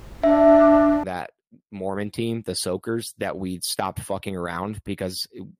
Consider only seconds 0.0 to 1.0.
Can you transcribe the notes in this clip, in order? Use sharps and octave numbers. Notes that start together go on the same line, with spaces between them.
D4 E5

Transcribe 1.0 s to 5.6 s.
that Mormon team, the Soakers, that we stopped fucking around because